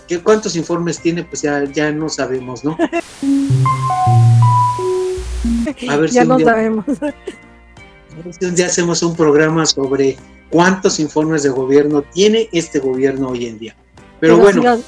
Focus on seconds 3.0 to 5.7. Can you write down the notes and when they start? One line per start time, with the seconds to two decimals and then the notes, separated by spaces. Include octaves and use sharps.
3.23 C#4
3.50 C3
3.66 C6
3.90 F#5
4.07 A#2
4.42 B5
4.79 F#4
5.17 A#1
5.44 A#3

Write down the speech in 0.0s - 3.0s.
¿Qué, ¿Cuántos informes tiene? Pues ya, ya no sabemos, ¿no?